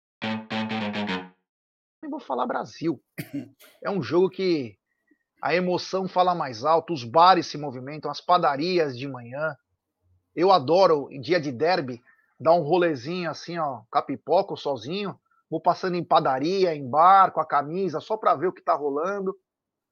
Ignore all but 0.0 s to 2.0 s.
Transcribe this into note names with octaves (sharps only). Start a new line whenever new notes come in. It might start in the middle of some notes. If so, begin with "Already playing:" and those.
A2
A2
A2
G#2
G#2
F#2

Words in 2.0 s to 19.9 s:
Nem vou falar Brasil. É um jogo que a emoção fala mais alto, os bares se movimentam, as padarias de manhã. Eu adoro, em dia de derby, dar um rolezinho assim, ó, capipoco sozinho. Vou passando em padaria, em bar, com a camisa, só para ver o que tá rolando.